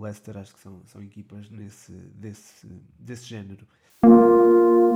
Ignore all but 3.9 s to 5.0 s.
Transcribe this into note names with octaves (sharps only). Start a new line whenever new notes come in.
A#3 F4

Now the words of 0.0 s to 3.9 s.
o Leicester, acho que são, são equipas nesse, desse, desse género,